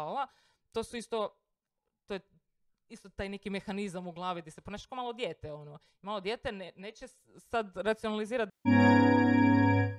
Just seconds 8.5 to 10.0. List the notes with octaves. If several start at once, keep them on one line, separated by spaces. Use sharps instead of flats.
G#2 B3 C#4 A#5 G#6 D7